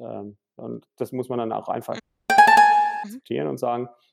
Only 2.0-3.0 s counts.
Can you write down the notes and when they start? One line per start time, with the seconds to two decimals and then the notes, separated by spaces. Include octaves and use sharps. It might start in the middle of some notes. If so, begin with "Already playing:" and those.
2.30 G5
2.38 G#5
2.47 A5
2.57 G#5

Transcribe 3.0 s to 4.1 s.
akzeptieren und sagen,